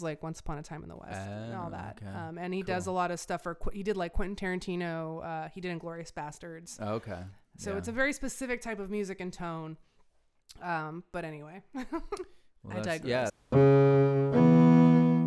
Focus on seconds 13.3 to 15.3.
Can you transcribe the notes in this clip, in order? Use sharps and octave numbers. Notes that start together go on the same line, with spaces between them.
C#3
E3 B3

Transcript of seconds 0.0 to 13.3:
like Once Upon a Time in the West and all Oh, that. okay. Um, and he does a lot of stuff for. He did like Quentin Tarantino. Uh, he did Inglourious Basterds. okay. So Yeah. it's a very specific type of music and tone. Um, but anyway, I digress. Yeah,